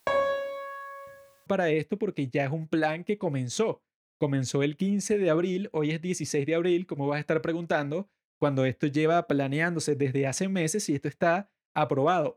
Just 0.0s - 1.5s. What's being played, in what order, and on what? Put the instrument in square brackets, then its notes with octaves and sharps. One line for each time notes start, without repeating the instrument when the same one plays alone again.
[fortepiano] C#5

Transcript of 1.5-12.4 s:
para esto porque ya es un plan que comenzó. Comenzó el 15 de abril, hoy es 16 de abril, como vas a estar preguntando, cuando esto lleva planeándose desde hace meses y esto está aprobado.